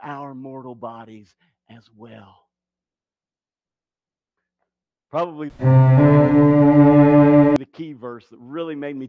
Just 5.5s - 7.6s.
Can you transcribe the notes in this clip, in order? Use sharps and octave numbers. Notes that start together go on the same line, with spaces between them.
C3
D3
D3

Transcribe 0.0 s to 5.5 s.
our mortal bodies as well. Probably